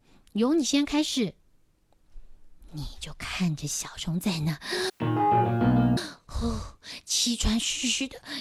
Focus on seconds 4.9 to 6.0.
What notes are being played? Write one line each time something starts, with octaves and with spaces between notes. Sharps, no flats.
A#2 D#3
G#4
A#2 F#3
A#2 A#3
B1 B2 A#3
A#3